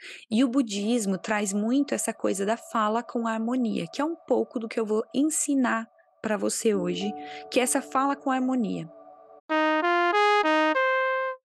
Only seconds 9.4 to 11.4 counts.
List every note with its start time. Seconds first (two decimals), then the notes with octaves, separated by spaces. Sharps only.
9.50 D#4
9.83 F4
10.13 G#4
10.44 D#4
10.75 C5